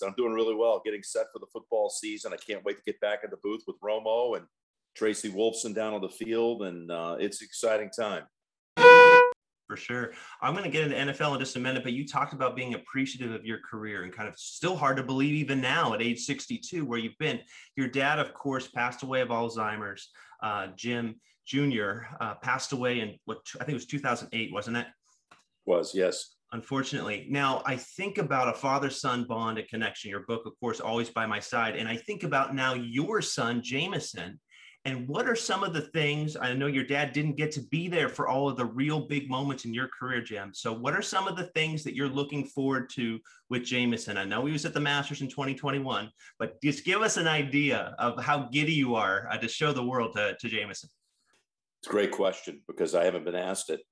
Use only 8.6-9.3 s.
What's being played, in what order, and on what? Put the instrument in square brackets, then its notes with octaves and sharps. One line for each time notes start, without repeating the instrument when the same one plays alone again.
[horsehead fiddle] B4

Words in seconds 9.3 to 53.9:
For sure. I'm going to get into NFL in just a minute, but you talked about being appreciative of your career and kind of still hard to believe even now at age 62 where you've been. Your dad, of course, passed away of Alzheimer's. Uh, Jim Jr. Uh, passed away in what I think it was 2008, wasn't it? Was yes unfortunately. Now, I think about a father son bond, a connection, your book, of course, always by my side. And I think about now your son, Jameson. And what are some of the things? I know your dad didn't get to be there for all of the real big moments in your career, Jim. So, what are some of the things that you're looking forward to with Jameson? I know he was at the Masters in 2021, but just give us an idea of how giddy you are uh, to show the world to, to Jameson. A great question because I haven't been asked it.